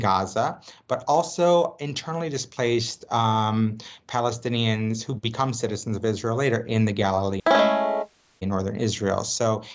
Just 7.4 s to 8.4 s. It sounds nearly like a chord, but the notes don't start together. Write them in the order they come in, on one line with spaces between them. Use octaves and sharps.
E4 C#4 A3 G#3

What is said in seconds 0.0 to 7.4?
Gaza, but also internally displaced um, Palestinians who become citizens of Israel later in the Galilee